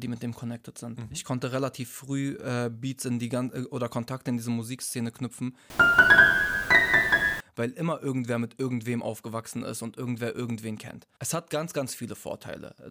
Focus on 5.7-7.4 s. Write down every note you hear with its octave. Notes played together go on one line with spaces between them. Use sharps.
F6
F#6
G#6
G6
B6
A#6
A6
G#6